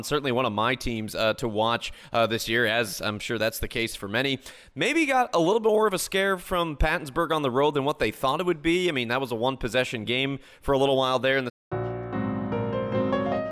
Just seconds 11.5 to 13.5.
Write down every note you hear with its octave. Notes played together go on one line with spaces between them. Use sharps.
A#1 F#4
G#2 F#3 C4 F#4
A#1 A#4
C5
G#2 F#3 C4 C5
C#5
F5
D#5